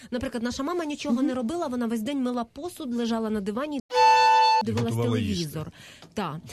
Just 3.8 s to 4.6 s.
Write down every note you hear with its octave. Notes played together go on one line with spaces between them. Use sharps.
B4 A5